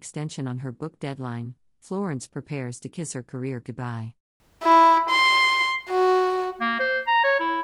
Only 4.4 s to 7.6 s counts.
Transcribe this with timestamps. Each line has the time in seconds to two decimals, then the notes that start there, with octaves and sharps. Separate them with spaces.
4.63 E4
5.10 C6
5.90 F#4
6.60 A#3
6.80 C5
7.07 A#5
7.24 C#5
7.40 E4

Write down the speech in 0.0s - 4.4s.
extension on her book deadline, Florence prepares to kiss her career goodbye.